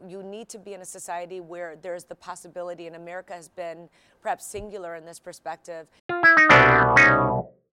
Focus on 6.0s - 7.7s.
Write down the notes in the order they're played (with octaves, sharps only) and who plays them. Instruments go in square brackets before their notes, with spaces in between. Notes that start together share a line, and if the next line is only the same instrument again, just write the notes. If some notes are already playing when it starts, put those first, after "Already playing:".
[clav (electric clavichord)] F4
E4
D#4
C2 B2 G3 B3 C4 D4
C#4 D#4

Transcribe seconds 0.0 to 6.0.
you need to be in a society where there's the possibility, and America has been perhaps singular in this perspective,